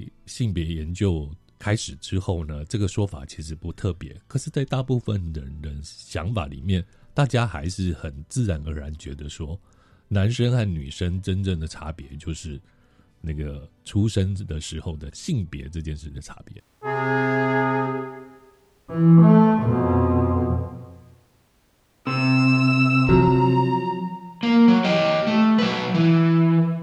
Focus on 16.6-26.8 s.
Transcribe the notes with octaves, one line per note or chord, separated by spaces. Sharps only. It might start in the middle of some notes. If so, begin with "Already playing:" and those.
C3 G#4
E3
A3
F2 B2
C3 E6
F3 F#3 A#5
A#3
F#3
G4 D#5
A3
F#3 B4
E3